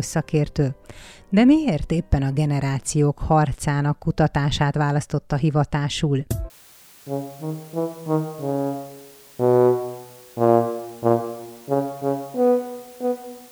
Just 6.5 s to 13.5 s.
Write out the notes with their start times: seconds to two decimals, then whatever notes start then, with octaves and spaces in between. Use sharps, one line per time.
7.08 C#3
7.41 D#3
7.74 E3
8.07 D#3
8.40 C#3
9.39 B2
10.38 A#2
11.03 A#2
11.69 C#3
12.02 C#3
12.36 B3
13.01 B3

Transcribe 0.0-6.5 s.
szakértő. De miért éppen a generációk harcának kutatását választotta hivatásul?